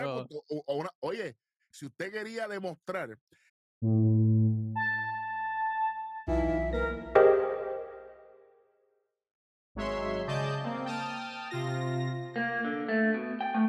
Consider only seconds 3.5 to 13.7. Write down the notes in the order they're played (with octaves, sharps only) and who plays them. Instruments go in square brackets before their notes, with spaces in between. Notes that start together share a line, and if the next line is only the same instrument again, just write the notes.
[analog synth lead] A2
A5
[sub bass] B1 [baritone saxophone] E3 [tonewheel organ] D#4 F4 [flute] E5
[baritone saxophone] A#3 [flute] A#4 [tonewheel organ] B4 A#6
[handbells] G4 G#4 A#4 C5 D#5 G5
[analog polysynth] G#1 F#3 G#3 C#5 E5 C6
C#3 D5 D#5 A5 G6
A#3 C4
G5 A5 D#6 F6
C3 F4 A#6
[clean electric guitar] A#3
D3
A3
B2
G5
A3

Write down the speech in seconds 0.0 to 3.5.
Claro. o- o- o una- oye, si usted quería demostrar